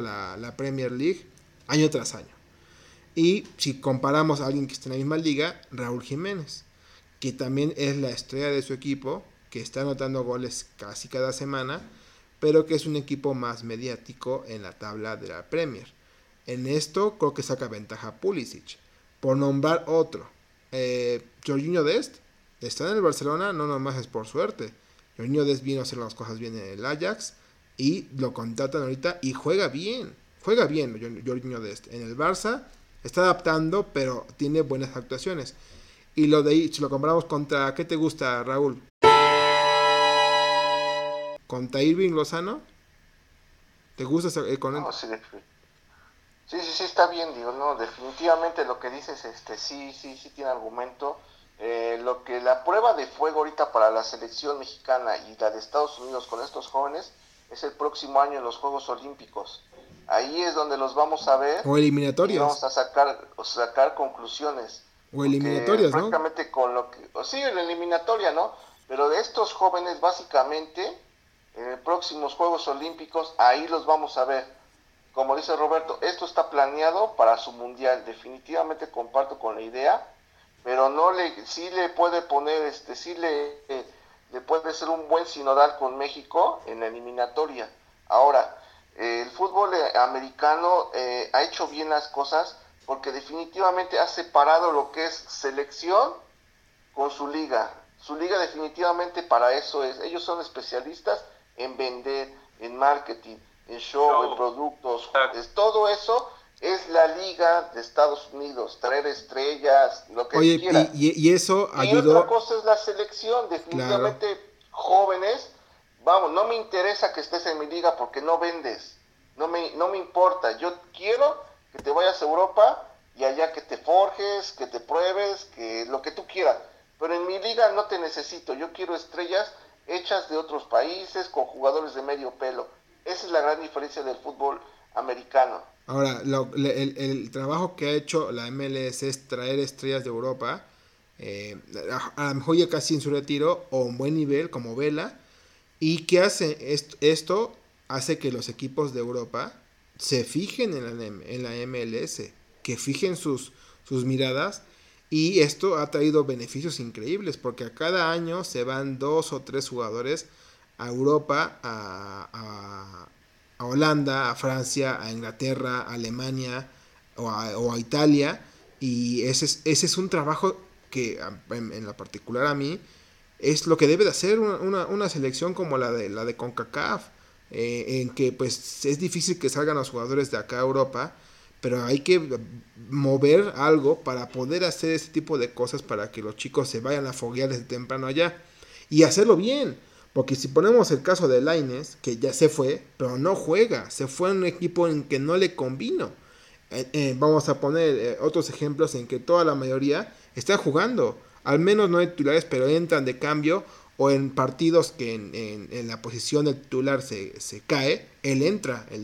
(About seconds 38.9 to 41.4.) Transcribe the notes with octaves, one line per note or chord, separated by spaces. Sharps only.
D3 A4 G#5 B5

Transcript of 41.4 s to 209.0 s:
¿Contra Irving Lozano? ¿Te gusta eh, con él? sí, sí, sí, está bien, digo, no, definitivamente lo que dices, este, sí, sí, sí tiene argumento. Eh, lo que la prueba de fuego ahorita para la selección mexicana y la de Estados Unidos con estos jóvenes es el próximo año en los Juegos Olímpicos. Ahí es donde los vamos a ver. O eliminatorias. vamos a sacar, o sacar conclusiones. O eliminatorias, ¿no? con lo que, sí, en la eliminatoria, ¿no? Pero de estos jóvenes, básicamente, en los próximos Juegos Olímpicos, ahí los vamos a ver. Como dice Roberto, esto está planeado para su mundial. Definitivamente comparto con la idea, pero no le, sí le puede poner, este, sí le, le puede ser un buen sinodal con México en la eliminatoria. Ahora, el fútbol americano eh, ha hecho bien las cosas porque definitivamente ha separado lo que es selección con su liga. Su liga definitivamente para eso es. Ellos son especialistas en vender, en marketing, en show, en productos. Es, todo eso es la liga de Estados Unidos, traer estrellas, lo que Oye, Y, y, eso ayudó. Y otra cosa es la selección, definitivamente jóvenes. Vamos, no me interesa que estés en mi liga porque no vendes. No me, no me importa. Yo quiero que te vayas a Europa y allá que te forjes, que te pruebes, que lo que tú quieras. Pero en mi liga no te necesito. Yo quiero estrellas hechas de otros países con jugadores de medio pelo. Esa es la gran diferencia del fútbol americano. Ahora, el, trabajo que ha hecho la MLS es traer estrellas de Europa, eh, a, lo mejor ya casi en su retiro o un buen nivel como Vela, y que hace esto, esto hace que los equipos de Europa se fijen en la, en la MLS, que fijen sus, sus miradas y esto ha traído beneficios increíbles porque a cada año se van dos o tres jugadores a Europa, a, Holanda, a Francia, a Inglaterra, a Alemania o a, Italia. Y ese es, ese es un trabajo que en, lo particular a mí es lo que debe de hacer una, selección como la de, la de CONCACAF. Eh, en que pues es difícil que salgan los jugadores de acá a Europa pero hay que mover algo para poder hacer ese tipo de cosas para que los chicos se vayan a foguear desde temprano allá y hacerlo bien. Porque si ponemos el caso de Laines, que ya se fue, pero no juega, se fue a un equipo en que no le convino. Eh, eh, vamos a poner eh, otros ejemplos en que toda la mayoría está jugando. Al menos no titulares, pero entran de cambio o en partidos que en, la posición del titular se, se, cae, él entra, el